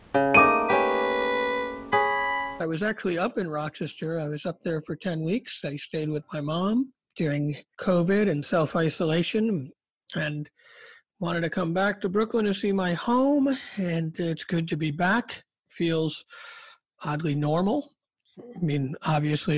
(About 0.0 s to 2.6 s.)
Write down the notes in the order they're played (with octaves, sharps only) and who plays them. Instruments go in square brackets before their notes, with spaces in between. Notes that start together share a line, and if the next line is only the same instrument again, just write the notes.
[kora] C#3
[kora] A3 A#3 D#4 [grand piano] D6 D#7
[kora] C#4 G4 [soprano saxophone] B4
[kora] C#4 G#4 [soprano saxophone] B5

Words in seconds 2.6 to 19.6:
I was actually up in Rochester. I was up there for 10 weeks. I stayed with my mom during COVID and self isolation and wanted to come back to Brooklyn to see my home. And it's good to be back. Feels oddly normal. I mean, obviously,